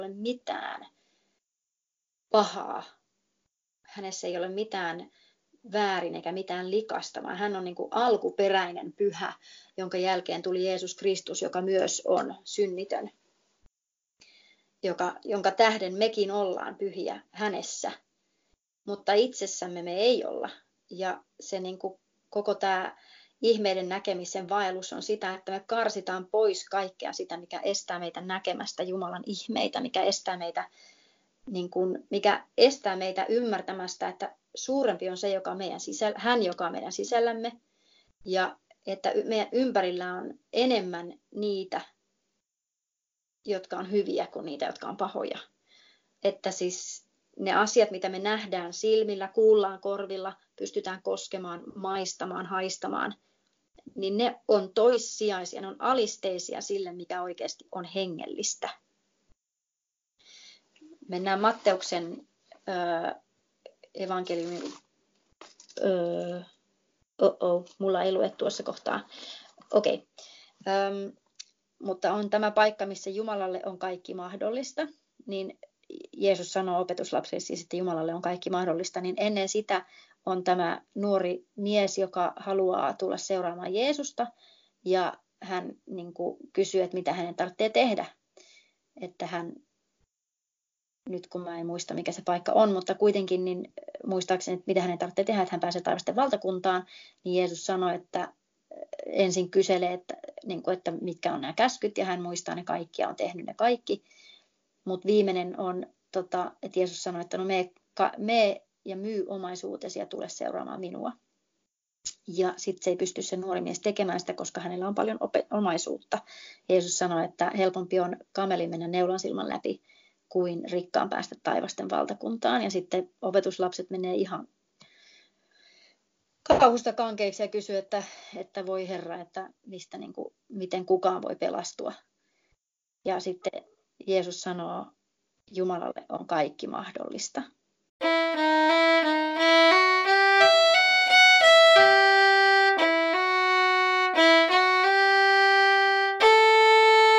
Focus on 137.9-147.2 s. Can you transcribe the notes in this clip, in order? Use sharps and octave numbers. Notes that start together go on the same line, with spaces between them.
E4
D#4
E4
D#4
E4
F#4
G4
E5
F#5
F#5
E5
G4
E4
F#4
E4
F#4
G4
A4